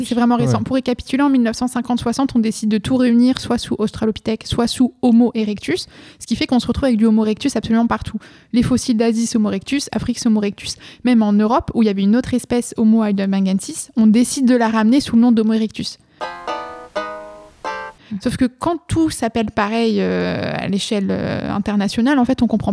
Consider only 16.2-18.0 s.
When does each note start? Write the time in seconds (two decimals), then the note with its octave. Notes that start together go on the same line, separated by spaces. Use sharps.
16.21 F3 C4 G#5 B5
16.48 B3 D#4 E4 A4 D5
16.96 G#3 D#4 B4 D#5
17.65 G3 G4 A4 C5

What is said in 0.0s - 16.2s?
c'est vraiment récent. Ouais. Pour récapituler, en 1950-60, on décide de tout réunir, soit sous Australopithèque, soit sous Homo erectus, ce qui fait qu'on se retrouve avec du Homo erectus absolument partout. Les fossiles d'Asie, c'est Homo erectus, Afrique, c'est Homo erectus. Même en Europe, où il y avait une autre espèce, Homo heidelbergensis, on décide de la ramener sous le nom d'Homo erectus.